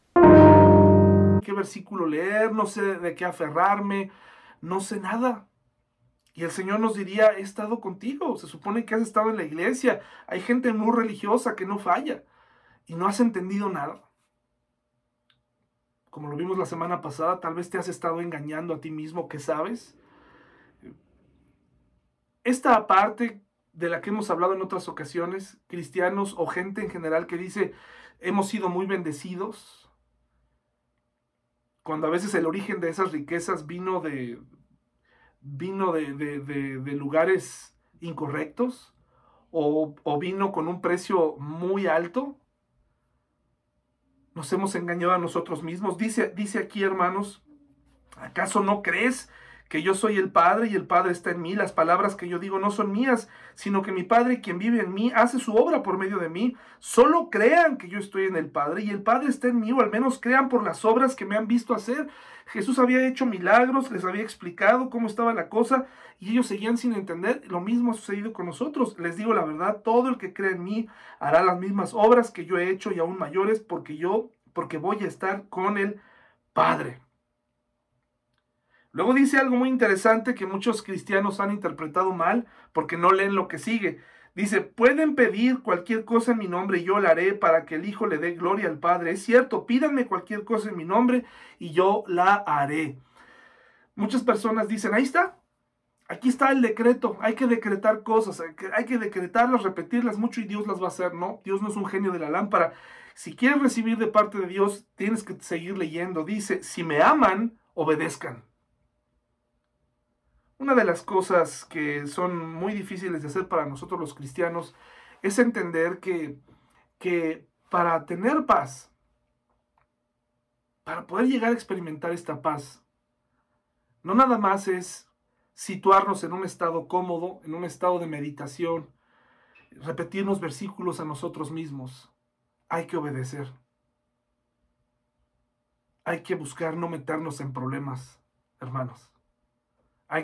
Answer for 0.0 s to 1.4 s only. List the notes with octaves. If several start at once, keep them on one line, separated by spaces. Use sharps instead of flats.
F4
G2 D3 F3 D#4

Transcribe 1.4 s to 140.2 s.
qué versículo leer, no sé de qué aferrarme, no sé nada. Y el Señor nos diría, he estado contigo, se supone que has estado en la iglesia, hay gente muy religiosa que no falla y no has entendido nada, como lo vimos la semana pasada, tal vez te has estado engañando a ti mismo que sabes. Esta parte de la que hemos hablado en otras ocasiones, cristianos o gente en general que dice, hemos sido muy bendecidos, cuando a veces el origen de esas riquezas vino de, vino de, de lugares incorrectos o, o vino con un precio muy alto, nos hemos engañado a nosotros mismos. Dice, dice aquí, hermanos, ¿acaso no crees que yo soy el Padre y el Padre está en mí? Las palabras que yo digo no son mías, sino que mi Padre, quien vive en mí, hace su obra por medio de mí. Solo crean que yo estoy en el Padre y el Padre está en mí, o al menos crean por las obras que me han visto hacer. Jesús había hecho milagros, les había explicado cómo estaba la cosa y ellos seguían sin entender. Lo mismo ha sucedido con nosotros. Les digo la verdad, todo el que cree en mí hará las mismas obras que yo he hecho y aún mayores porque yo, porque voy a estar con el Padre. Luego dice algo muy interesante que muchos cristianos han interpretado mal porque no leen lo que sigue. Dice, pueden pedir cualquier cosa en mi nombre y yo la haré para que el Hijo le dé gloria al Padre. Es cierto, pídanme cualquier cosa en mi nombre y yo la haré. Muchas personas dicen, ahí está, aquí está el decreto, hay que decretar cosas, hay que, decretarlas, repetirlas mucho y Dios las va a hacer. No, Dios no es un genio de la lámpara. Si quieres recibir de parte de Dios, tienes que seguir leyendo. Dice, si me aman, obedezcan. Una de las cosas que son muy difíciles de hacer para nosotros los cristianos es entender que, que para tener paz, para poder llegar a experimentar esta paz, no nada más es situarnos en un estado cómodo, en un estado de meditación, repetirnos versículos a nosotros mismos. Hay que obedecer. hay que buscar no meternos en problemas, hermanos. Hay